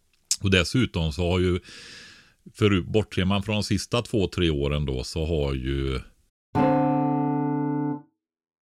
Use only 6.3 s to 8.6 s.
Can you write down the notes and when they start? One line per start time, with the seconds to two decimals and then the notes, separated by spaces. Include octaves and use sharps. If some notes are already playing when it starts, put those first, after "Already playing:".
6.55 D3 C4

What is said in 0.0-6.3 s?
Och dessutom så har ju, för bortser man från de sista två, tre åren då, så har ju,